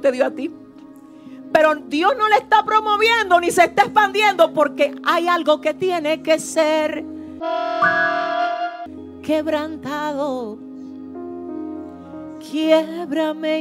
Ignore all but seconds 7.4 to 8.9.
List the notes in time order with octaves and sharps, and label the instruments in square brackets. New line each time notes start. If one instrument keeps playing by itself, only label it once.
[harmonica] E4 F5
[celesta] D6 F#6 G#6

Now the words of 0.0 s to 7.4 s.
te dio a ti. Pero Dios no le está promoviendo ni se está expandiendo porque hay algo que tiene que ser